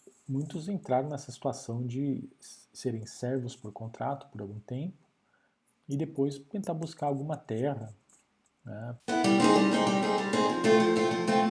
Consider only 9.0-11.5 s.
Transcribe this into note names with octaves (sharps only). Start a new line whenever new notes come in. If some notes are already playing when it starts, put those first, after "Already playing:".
B3 E4
G3
C4 D#4 G#4
G3
C4 D#4 G#4
G3
C4 D#4 G#4
G3
C4 D#4 G#4
F3
A3 C4 F4
F3
A3 C4 F4
F3
A3 C4 F4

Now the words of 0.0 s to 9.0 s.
muitos entraram nessa situação de serem servos por contrato por algum tempo e depois tentar buscar alguma terra né,